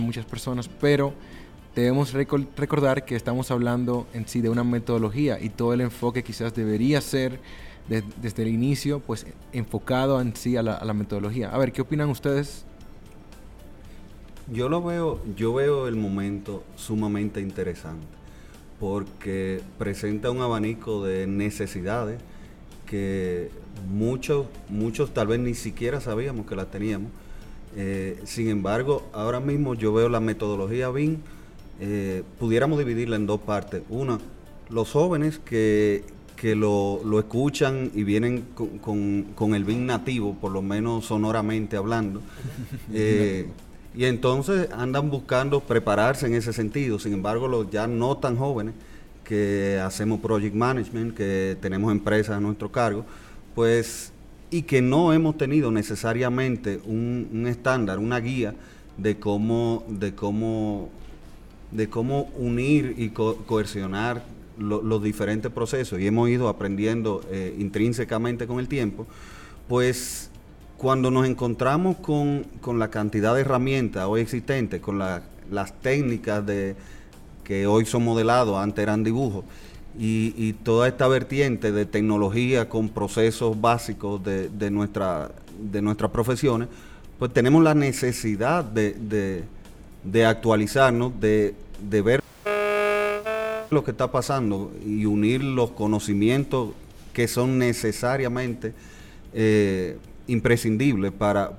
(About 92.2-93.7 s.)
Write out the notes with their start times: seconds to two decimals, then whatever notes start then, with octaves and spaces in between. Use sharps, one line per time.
92.46 G#3
93.25 A3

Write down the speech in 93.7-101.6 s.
lo que está pasando y unir los conocimientos que son necesariamente eh, imprescindibles para,